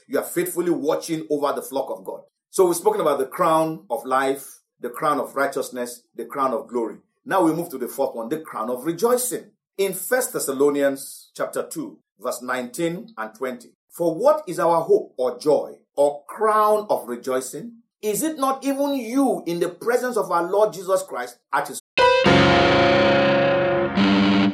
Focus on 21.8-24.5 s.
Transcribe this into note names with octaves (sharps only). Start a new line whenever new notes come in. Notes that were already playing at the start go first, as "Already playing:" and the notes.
B4 C5 B5
C#2 F#2 F4 C5 C#5
G3 G#3 D4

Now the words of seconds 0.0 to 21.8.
You are faithfully watching over the flock of God. So we've spoken about the crown of life, the crown of righteousness, the crown of glory. Now we move to the fourth one, the crown of rejoicing. In 1 Thessalonians chapter 2, verse 19 and 20. For what is our hope or joy or crown of rejoicing? Is it not even you in the presence of our Lord Jesus Christ at his